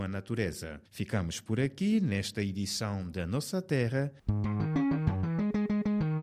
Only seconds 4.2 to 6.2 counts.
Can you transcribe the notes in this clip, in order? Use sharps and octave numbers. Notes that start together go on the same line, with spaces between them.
G#2
G#2
D#3
C#4
D#3
F#2
E3
G#3
G#3
G#3
G#3
D#3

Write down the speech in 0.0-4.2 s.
a natureza. Ficamos por aqui nesta edição da Nossa Terra